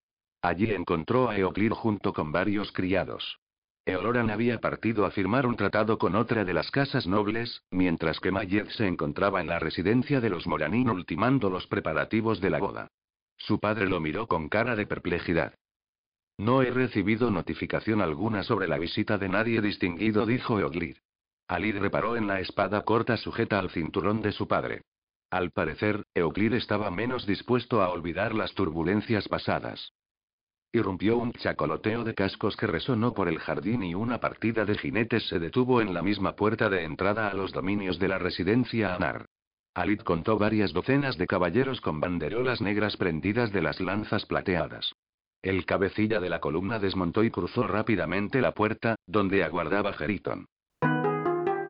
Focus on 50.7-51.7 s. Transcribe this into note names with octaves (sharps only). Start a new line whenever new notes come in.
D#3 B3 B4
G#4
F4
G4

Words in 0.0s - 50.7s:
Allí encontró a Eoclir junto con varios criados. Eoloran había partido a firmar un tratado con otra de las casas nobles, mientras que Mayed se encontraba en la residencia de los Moranín ultimando los preparativos de la boda. Su padre lo miró con cara de perplejidad. No he recibido notificación alguna sobre la visita de nadie distinguido, dijo Eoglir. Alid reparó en la espada corta sujeta al cinturón de su padre. Al parecer, Eoglir estaba menos dispuesto a olvidar las turbulencias pasadas. Irrumpió un chacoloteo de cascos que resonó por el jardín y una partida de jinetes se detuvo en la misma puerta de entrada a los dominios de la residencia Anar. Alid contó varias docenas de caballeros con banderolas negras prendidas de las lanzas plateadas. El cabecilla de la columna desmontó y cruzó rápidamente la puerta, donde aguardaba Geriton.